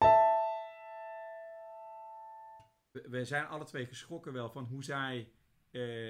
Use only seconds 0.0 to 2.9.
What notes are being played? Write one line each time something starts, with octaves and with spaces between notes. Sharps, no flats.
E5 A5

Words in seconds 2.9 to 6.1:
We zijn alle twee geschrokken wel van hoe zij